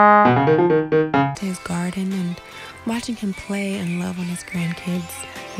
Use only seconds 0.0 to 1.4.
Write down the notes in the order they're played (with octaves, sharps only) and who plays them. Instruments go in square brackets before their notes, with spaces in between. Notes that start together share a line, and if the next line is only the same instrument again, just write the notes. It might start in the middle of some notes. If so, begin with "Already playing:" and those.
Already playing: [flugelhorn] G#3
[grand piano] B2
C#3
D#3
F3
D#3
D#3
C#3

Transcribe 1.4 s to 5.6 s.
to his garden and watching him play and love on his grandkids,